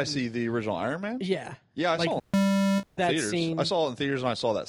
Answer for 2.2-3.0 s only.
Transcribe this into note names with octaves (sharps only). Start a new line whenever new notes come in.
G3